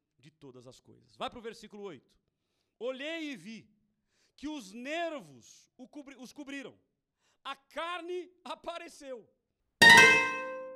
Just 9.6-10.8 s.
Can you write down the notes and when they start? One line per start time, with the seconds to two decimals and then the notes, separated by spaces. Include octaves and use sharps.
9.82 A#5
9.89 B5
9.97 C5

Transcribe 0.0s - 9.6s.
de todas as coisas. Vai para o versículo 8. Olhei e vi que os nervos os cobriram, a carne apareceu,